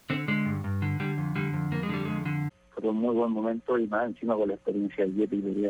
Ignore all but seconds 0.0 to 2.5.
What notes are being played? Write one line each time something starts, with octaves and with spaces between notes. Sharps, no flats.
D3 C4
D3 G#3
G2
G2
D3
D3 G3
F2
D3 G3
F2
F2 A#3
G#3
D3 G3
F2 G#3
D3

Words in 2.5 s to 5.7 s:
por un muy buen momento y más encima con la experiencia de Yeti y de